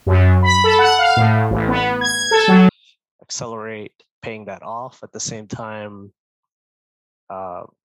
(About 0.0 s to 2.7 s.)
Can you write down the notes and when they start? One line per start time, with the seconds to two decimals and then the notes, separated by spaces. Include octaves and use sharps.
0.06 F#2
0.42 B5
0.64 A4
0.79 F#5
0.99 F5
1.17 A2
1.50 A1
1.68 B3
2.01 G#6
2.31 A4
2.48 F#3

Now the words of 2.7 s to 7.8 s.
accelerate paying that off at the same time, uh,